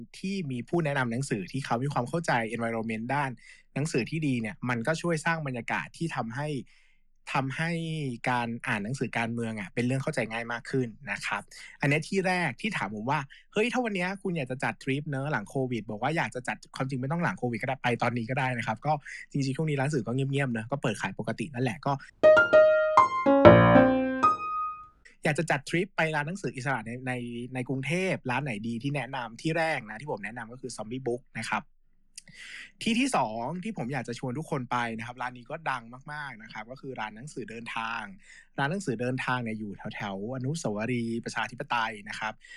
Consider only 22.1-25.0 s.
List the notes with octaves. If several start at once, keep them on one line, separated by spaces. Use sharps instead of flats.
D#5
F6
D#5
C6
C#4
A#1
C4
D#6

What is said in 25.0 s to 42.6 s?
อยากจะจัดทริปไปร้านหนังสืออิสระในในในกรุงเทพร้านไหนดีที่แนะนำที่แรกนะที่ผมแนะนำก็คือซอมบี้บุ๊กนะครับที่ที่สองที่ผมอยากจะชวนทุกคนไปนะครับ ร้านนี้ก็ดังมากๆนะครับ ก็คือร้านหนังสือเดินทางร้านหนังสือเดินทางเนี่ยอยู่แถวๆอนุสาวรีย์ประชาธิปไตยนะครับ